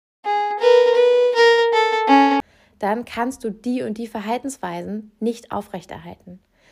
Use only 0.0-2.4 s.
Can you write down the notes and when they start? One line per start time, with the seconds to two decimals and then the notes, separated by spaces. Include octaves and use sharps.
0.25 G#4
0.59 A#4 B4
0.94 B4
1.35 A#4
1.73 A4
2.07 C#4